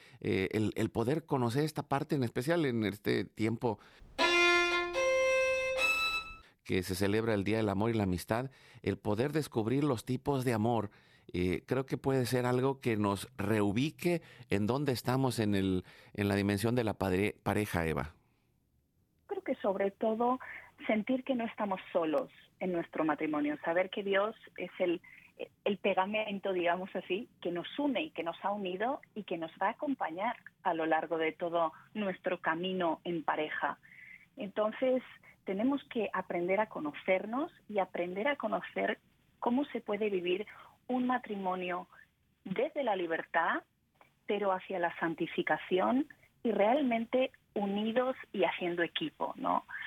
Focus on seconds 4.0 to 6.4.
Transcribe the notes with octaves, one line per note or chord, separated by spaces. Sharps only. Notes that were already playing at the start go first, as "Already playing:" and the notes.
F4
C5
E6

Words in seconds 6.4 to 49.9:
que se celebra el Día del Amor y la Amistad, el poder descubrir los tipos de amor. Eh, creo que puede ser algo que nos reubique en dónde estamos en, el, en la dimensión de la pareja, Eva. Creo que sobre todo sentir que no estamos solos en nuestro matrimonio, saber que Dios es el, el pegamento, digamos así, que nos une y que nos ha unido y que nos va a acompañar a lo largo de todo nuestro camino en pareja. Entonces, tenemos que aprender a conocernos y aprender a conocer cómo se puede vivir un matrimonio desde la libertad, pero hacia la santificación y realmente unidos y haciendo equipo, ¿no?